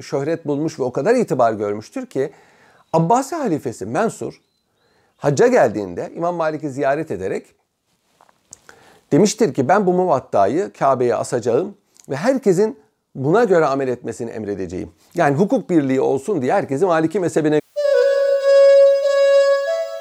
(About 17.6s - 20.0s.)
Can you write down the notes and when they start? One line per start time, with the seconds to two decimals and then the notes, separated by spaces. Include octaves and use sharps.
17.76 D5
17.84 C#5
17.94 B4
18.03 C#5
18.39 C#5
19.02 D5
19.06 C#5
19.67 E5